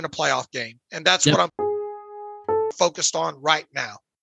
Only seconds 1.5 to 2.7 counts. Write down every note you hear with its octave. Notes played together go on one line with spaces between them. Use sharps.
G#4
A4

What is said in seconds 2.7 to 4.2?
focused on right now.